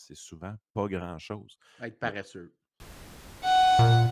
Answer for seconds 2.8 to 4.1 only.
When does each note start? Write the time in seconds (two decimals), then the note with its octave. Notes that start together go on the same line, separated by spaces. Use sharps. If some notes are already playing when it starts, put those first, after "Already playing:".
3.44 F#5
3.79 A#2